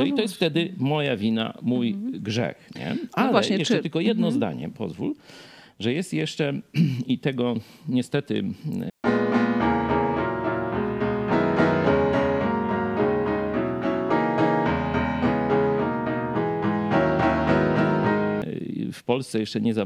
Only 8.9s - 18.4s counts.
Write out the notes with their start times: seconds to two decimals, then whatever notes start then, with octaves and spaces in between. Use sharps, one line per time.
9.04 A#2 G#3 B3
9.32 A#2 G#3 B3
9.60 E2 C#3 E3 A#3
9.88 E2 C#3 E3 A#3
10.16 A#2 F#3 A#3 E4
10.44 A#2 F#3 A#3 E4
10.72 C#2 B2 G#3
11.00 C#2 B2 G#3
11.28 F#2 D#3 G#3 B3 E4
11.57 F#2 D#3 G#3 B3 E4
11.84 E2 C#3 G#3 C#4
12.13 E2 C#3 G#3 C#4
12.41 G#2 F#3 A#3
12.69 G#2 F#3 A#3
12.97 D#2 C#3 G#3 D#4
13.25 D#2 C#3 G#3 D#4
13.54 B2 F#3 C#4 E4
13.82 B2 F#3 C#4 E4
14.09 C#3 E3 A#3 D#4
14.38 C#3 E3 A#3 D#4
14.66 E2 C#3 G#3
14.94 E2 C#3 G#3
15.22 C#3 E3 G#3 B3
15.50 C#3 E3 G#3 B3
15.78 B2 A#3 D#4
16.06 B2 A#3 D#4
16.34 G#2 E3 G#3
16.62 G#2 E3 G#3
16.91 D#2 D#3 F#3 C#4 E4
17.19 D#2 D#3 F#3 C#4 E4
17.47 G#2 D#3 F#3 B3 E4
17.74 G#2 D#3 F#3 B3 E4
18.03 G#2 D#3 G#3 D#4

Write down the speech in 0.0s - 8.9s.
No i to jest wtedy moja wina, mój grzech. Nie? Ale No właśnie, jeszcze czy- tylko jedno zdanie, pozwól, że jest jeszcze i tego niestety